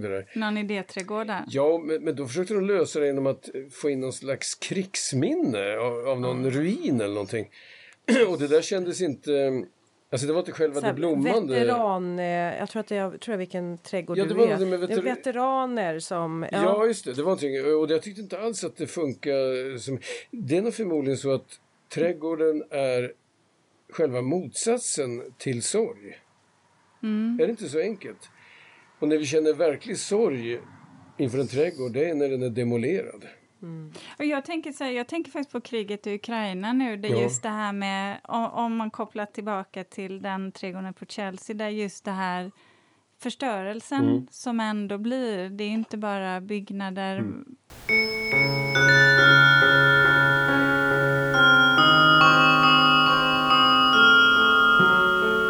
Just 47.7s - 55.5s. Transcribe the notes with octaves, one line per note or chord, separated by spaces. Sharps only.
A3 C#7
C#3 C#7
C#3 F#6
A6
F#6
C#3 F6
C#3
C#3
C#4
C#3
C4 F6
D#3 D#6
C4 C#6
C4 D#6
C4 C#6
C4 D#6
A3 F6
A3
F#3
A3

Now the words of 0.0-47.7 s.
det där. Någon idéträdgård där? Ja, men, men, då försökte de lösa det genom att få in någon slags krigsminne av, av någon mm. ruin eller någonting. och det där kändes inte Alltså det var inte själva det blommande. Veteran, eh, jag tror att jag tror jag vilken trädgård ja, det du var är. Veter... Det är veteraner som... Ja. ja, just det. Det var någonting. Och jag tyckte inte alls att det funkar som... Det är nog förmodligen så att trädgården är själva motsatsen till sorg. Mm. Är det inte så enkelt? Och när vi känner verklig sorg inför en trädgård, det är när den är demolerad. Mm. Och jag, tänker så här, jag tänker faktiskt på kriget i Ukraina nu. Det är ja. just det här med, om man kopplar tillbaka till den trädgården på Chelsea, där just det här förstörelsen mm. som ändå blir. Det är inte bara byggnader, mm.